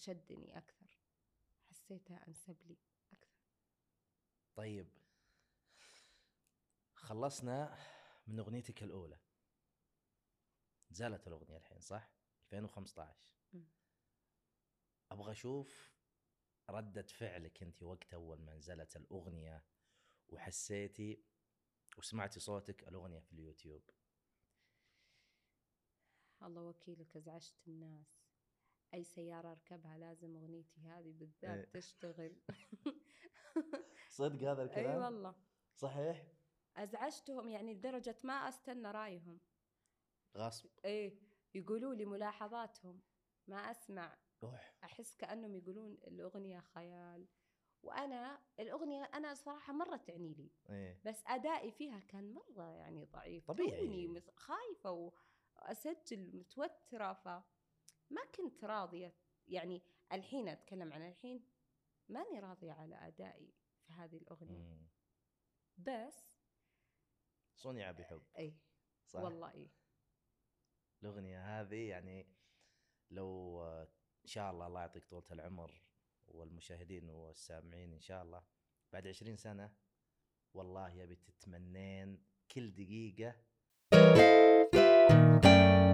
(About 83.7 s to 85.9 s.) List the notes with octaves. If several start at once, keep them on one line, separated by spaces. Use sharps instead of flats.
E3 G3 A#4 C#5 D#5
E4 A4 C5 C#5 D#5 F5
F4 G4 B4 E5
A#2 D#3
F#2 A3 C#4 D5 G5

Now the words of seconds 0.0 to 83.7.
شدني أكثر. حسيتها أنسب لي. طيب. خلصنا من أغنيتك الأولى. نزلت الأغنية الحين صح؟ 2015 مم. أبغى أشوف ردة فعلك أنت وقت أول ما نزلت الأغنية وحسيتي وسمعتي صوتك الأغنية في اليوتيوب. الله وكيلك أزعجت الناس. أي سيارة أركبها لازم أغنيتي هذه بالذات إيه. تشتغل. صدق هذا أي الكلام؟ والله. صحيح؟ أزعجتهم يعني لدرجة ما أستنى رأيهم. غصب. إيه يقولوا لي ملاحظاتهم. ما أسمع. روح أحس كأنهم يقولون الأغنية خيال. وأنا الأغنية أنا صراحة مرة تعني لي. إيه. بس أدائي فيها كان مرة يعني ضعيف. طبيعي. توني خايفة وأسجل متوترة فما كنت راضية. يعني الحين أتكلم عن الحين ماني راضية على أدائي في هذه الأغنية. مم. بس صنع بحب اي صح؟ والله. اي الأغنية هذه يعني لو إن شاء الله الله يعطيك طولة العمر والمشاهدين والسامعين إن شاء الله. بعد عشرين سنة والله يبي تتمنين كل دقيقة